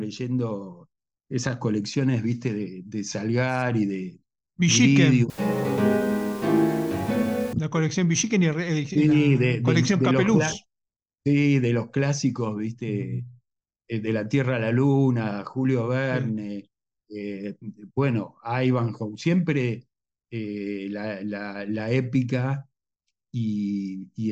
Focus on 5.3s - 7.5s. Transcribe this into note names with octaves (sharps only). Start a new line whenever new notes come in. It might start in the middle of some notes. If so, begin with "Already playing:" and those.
C3 F#3 G#3 D#4 G#4 B4
C#4 G4 G#4 B4
G#3 B3 D#4 G4 G#4
D#3 A3 C#4 E4 F4 G4
F#2 C#3
A3 B3 B4 C#5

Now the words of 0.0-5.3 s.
leyendo esas colecciones, viste, de, de Salgar y de... Villiquen,